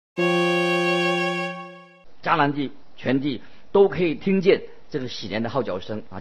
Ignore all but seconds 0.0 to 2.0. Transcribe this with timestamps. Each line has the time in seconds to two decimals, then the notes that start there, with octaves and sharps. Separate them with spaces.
0.18 F3 C#5 G5